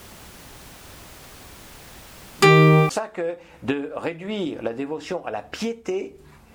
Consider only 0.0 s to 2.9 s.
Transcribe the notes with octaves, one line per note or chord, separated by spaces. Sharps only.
D#3 G4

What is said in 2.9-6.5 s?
ça que de réduire la dévotion à la piété